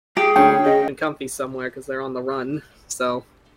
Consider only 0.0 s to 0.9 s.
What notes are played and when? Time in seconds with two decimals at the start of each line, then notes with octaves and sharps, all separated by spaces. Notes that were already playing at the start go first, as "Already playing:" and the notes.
0.17 G4 G#4
0.36 D2 C#4 G5
0.65 C#3 D#5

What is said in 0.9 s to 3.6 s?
and comfy somewhere because they're on the run. So